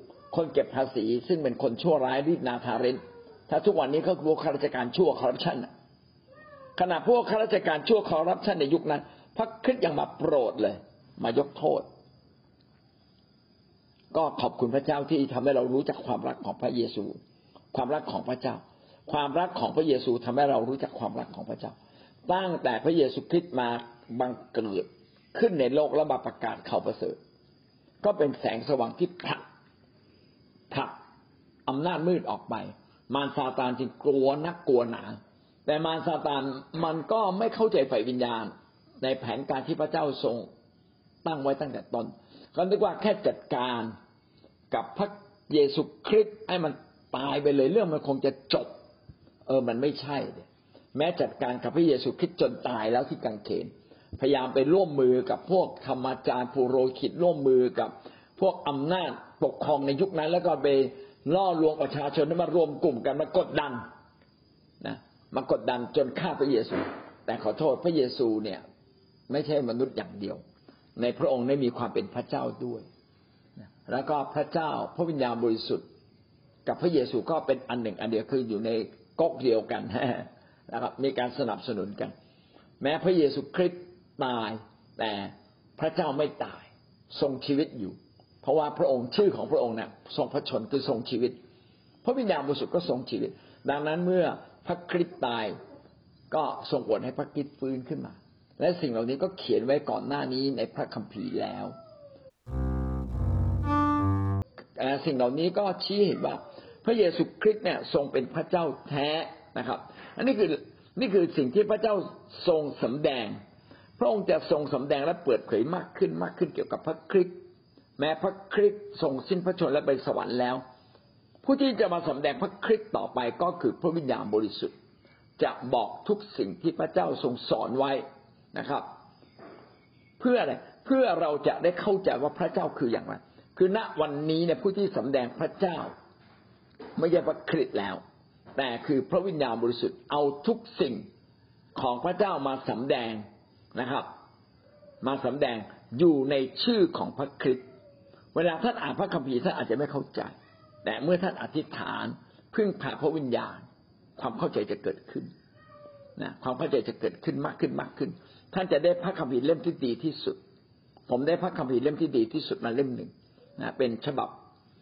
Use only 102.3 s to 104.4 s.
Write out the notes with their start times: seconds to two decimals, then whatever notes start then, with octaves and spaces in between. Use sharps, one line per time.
102.48 C2
103.09 F#1 B1
103.66 D4
103.98 G2